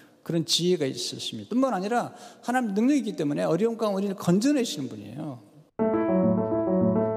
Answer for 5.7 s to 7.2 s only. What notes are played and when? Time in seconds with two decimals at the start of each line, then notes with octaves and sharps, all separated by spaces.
5.79 A3
5.93 E4
6.08 F#3
6.23 A2
6.38 A3
6.51 E4
6.67 F#3
6.81 A2
6.96 A3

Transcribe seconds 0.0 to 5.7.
그런 지혜가 있으십니다. 뿐만 아니라 하나님 능력이기 때문에 어려움 가운데 우리를 건져내시는 분이에요.